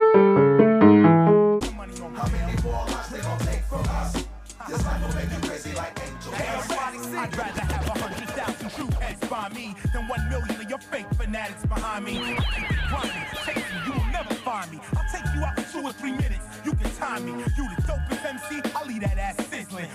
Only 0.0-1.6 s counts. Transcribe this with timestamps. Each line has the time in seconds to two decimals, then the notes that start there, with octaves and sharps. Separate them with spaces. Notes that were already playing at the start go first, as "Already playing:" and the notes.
Already playing: A4
0.14 G3
0.36 C#3
0.59 A3
0.81 G#2
1.04 E3
1.27 G#3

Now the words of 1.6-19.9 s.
How many more lives they gon' take from us? This life will make you crazy like angel Hey, dust. I'd rather have a hundred thousand true heads by me than one million of your fake fanatics behind me. Keep it grinding, chasing, you will never find me. I'll take you out in two or three minutes. You can time me. You the dopest MC, I'll leave that ass sizzling.